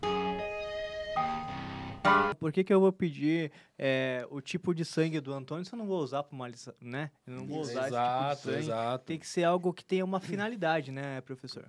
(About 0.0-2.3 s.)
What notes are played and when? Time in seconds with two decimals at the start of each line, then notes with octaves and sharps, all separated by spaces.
0.03 F#2 G#4
0.39 D#5
1.16 D#2 G5 D#6
1.48 G2 C3
2.05 G2 G3 G#3 D5 G5 B5 F6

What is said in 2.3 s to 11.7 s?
Por que, que eu vou pedir é, o tipo de sangue do Antônio se eu não vou usar para uma né? Eu não vou usar exato, esse tipo de sangue. Exato. Tem que ser algo que tenha uma finalidade, né, professor?